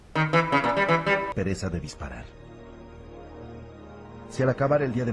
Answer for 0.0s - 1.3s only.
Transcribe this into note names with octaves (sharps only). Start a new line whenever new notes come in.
D#3
E3
C#3
A#2
G3
E3
G3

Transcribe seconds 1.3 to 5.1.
pereza de disparar. Si al acabar el día de